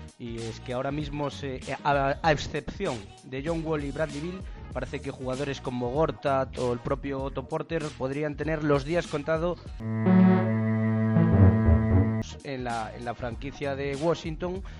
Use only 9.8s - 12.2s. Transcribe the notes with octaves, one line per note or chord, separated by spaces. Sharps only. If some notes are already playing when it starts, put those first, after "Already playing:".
Already playing: A2
F#3
E3
G2
F#2
E2
F#2